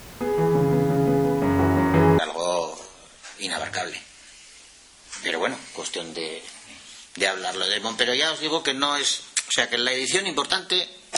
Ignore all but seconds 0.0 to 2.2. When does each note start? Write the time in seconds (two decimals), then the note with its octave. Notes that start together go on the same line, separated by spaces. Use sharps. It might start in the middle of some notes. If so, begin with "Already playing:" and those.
0.21 B3 G#4
0.38 E3
0.55 C#3
0.72 B3
0.90 C#3
1.07 B3
1.24 B3
1.42 F#2
1.59 E3 F#4
1.77 F#2
1.93 E3 G#4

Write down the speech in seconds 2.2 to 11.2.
algo inabarcable. Pero bueno, cuestión de, de hablarlo de Pero ya os digo que no es. O sea, que la edición importante